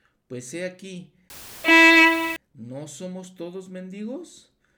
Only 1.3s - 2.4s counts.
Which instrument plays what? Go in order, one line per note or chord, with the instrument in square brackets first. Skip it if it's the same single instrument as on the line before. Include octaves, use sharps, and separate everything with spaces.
[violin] E4